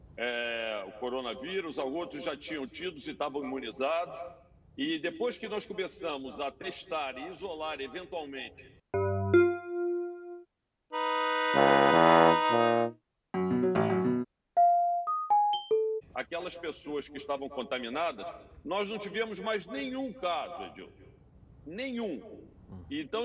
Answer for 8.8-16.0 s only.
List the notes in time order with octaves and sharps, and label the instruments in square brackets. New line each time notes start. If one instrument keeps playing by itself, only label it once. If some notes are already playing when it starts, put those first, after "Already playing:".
[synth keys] G2
F4
[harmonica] D#4 B4
[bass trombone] C#2
E2
A#2
[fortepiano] F#2
B2
F#3
A1
F#2
B2
[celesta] F5
D#6
G#5
G7
A4